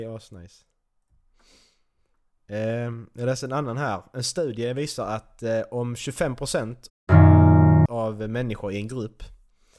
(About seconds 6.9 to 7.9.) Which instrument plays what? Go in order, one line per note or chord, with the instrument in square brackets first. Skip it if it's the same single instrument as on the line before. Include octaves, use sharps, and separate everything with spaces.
[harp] F#2 A#2 D#3